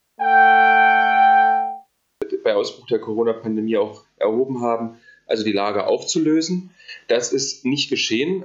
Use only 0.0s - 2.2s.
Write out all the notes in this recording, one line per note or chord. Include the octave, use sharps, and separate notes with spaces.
A3 A4 F#5 G5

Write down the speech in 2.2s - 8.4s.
bei Ausbruch der Corona-Pandemie auch erhoben haben, also die Lage aufzulösen. Das ist nicht geschehen.